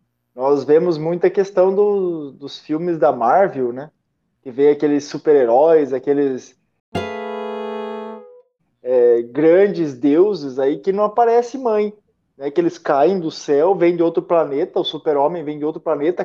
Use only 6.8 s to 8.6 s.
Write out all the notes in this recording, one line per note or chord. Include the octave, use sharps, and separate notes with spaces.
A3 G#4 B4 F5